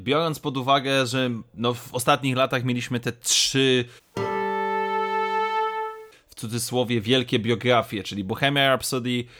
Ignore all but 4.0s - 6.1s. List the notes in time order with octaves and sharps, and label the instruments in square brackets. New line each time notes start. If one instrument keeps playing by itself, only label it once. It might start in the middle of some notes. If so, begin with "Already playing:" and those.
[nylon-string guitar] G3 [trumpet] A4